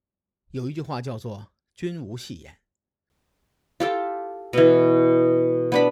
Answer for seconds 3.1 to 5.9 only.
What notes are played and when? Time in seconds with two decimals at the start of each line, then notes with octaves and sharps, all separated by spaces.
3.80 F4 G4 A4
4.53 B2 E3
5.72 B3 D4 B5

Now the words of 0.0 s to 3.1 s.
有一句话叫做“君无戏言”。